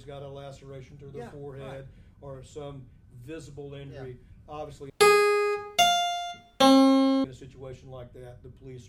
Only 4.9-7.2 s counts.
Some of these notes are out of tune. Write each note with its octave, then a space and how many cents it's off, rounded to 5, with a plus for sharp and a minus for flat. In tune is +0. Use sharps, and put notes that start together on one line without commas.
G#4 -10
F5 +5
C4 +45